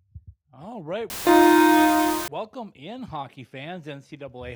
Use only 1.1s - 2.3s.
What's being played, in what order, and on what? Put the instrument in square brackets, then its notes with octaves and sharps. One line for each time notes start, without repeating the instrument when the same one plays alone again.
[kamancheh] D#4 [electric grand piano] F4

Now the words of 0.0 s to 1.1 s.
All right,